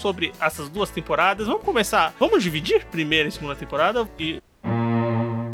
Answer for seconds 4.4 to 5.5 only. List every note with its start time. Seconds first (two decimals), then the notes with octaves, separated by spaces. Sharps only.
4.64 A#2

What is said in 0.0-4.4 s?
sobre essas duas temporadas. Vamos começar, vamos dividir primeira e segunda temporada e,